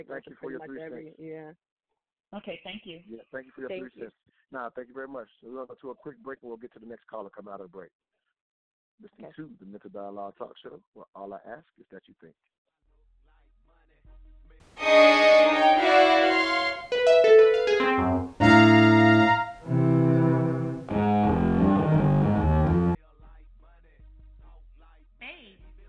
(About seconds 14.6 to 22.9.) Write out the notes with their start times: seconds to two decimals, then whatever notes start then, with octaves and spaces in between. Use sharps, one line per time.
14.81 D4 D#4 G#4 D#5 C#6 D#6
15.48 D#4 C#5 G5
15.78 E4 F#4 D5 F5
16.23 C#5 F5 C6
16.92 B4
17.07 E5
17.24 A4
17.39 B4
17.54 F5
17.67 G#4
17.80 C4
17.98 F#2
18.40 A2 D4 F5 A#5
19.63 C3 E3
20.91 G#2
21.25 F1
21.58 G2
21.79 D#3
21.94 G1
22.22 G#2
22.37 D#2
22.67 F2